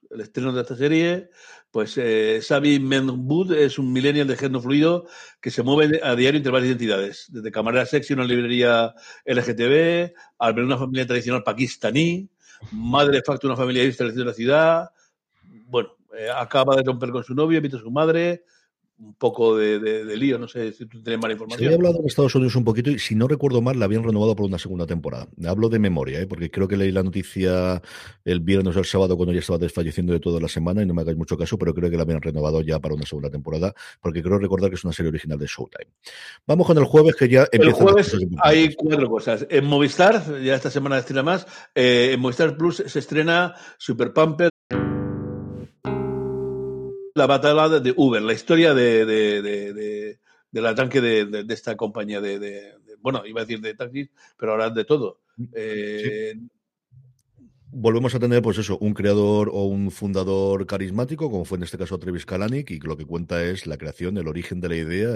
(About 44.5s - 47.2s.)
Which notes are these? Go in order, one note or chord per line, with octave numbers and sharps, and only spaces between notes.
D2 G2 B2
C2 G#3 G4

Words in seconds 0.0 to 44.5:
El estreno de esta serie, pues eh, Xavi Menbud es un millennial de género fluido que se mueve a diario entre varias identidades, desde camarera sexy en una librería LGTB, al ver una familia tradicional pakistaní, madre de facto de una familia en la ciudad, bueno, eh, acaba de romper con su novio, invita a su madre, un poco de, de- de lío, no sé si tú tienes Se información. había hablado en Estados Unidos un poquito y si no recuerdo mal la habían renovado por una segunda temporada. Hablo de memoria, ¿eh? porque creo que leí la noticia el viernes o el sábado cuando ya estaba desfalleciendo de toda la semana y no me hagáis mucho caso, pero creo que la habían renovado ya para una segunda temporada porque creo recordar que es una serie original de Showtime. Vamos con el jueves que ya El empiezan las jueves hay cuatro cosas. En Movistar, ya esta semana estrena más, eh, en Movistar Plus se estrena Super Pumper,